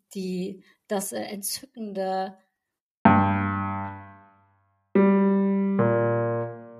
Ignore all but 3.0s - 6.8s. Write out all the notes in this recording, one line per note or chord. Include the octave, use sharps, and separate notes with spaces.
G2
G3
A#2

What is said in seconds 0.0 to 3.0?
die, das äh, entzückende